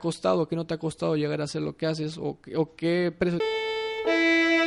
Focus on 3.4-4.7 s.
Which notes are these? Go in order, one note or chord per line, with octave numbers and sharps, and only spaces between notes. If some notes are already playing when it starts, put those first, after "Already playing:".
Already playing: A4
E4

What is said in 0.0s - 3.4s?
costado, qué no te ha costado llegar a hacer lo que haces, o, qué- o qué precio